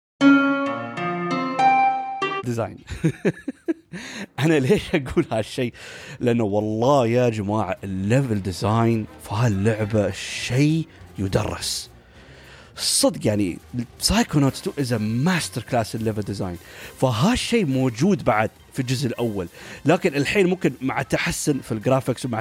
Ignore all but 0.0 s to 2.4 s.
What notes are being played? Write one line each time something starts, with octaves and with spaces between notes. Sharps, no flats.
C#4
A#2
F3
C4
G5
G4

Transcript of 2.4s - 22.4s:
design أنا ليش أقول هالشيء؟ لأنه والله يا جماعة ال level design في هاللعبة شيء يدرس. صدق يعني سايكونوتس 2 is masterclass ال level design فهالشيء موجود بعد في الجزء الأول. لكن الحين ممكن مع التحسن في ال graphics ومع